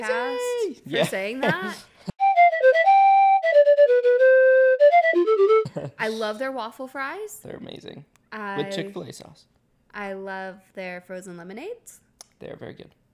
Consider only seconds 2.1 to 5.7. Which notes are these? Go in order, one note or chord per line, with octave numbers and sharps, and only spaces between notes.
G5
F5
E5
C5
E5
G5
E5
D5
D5
D5
B4
B4
C5
D5
F5
E5
F4
A4
G4
A4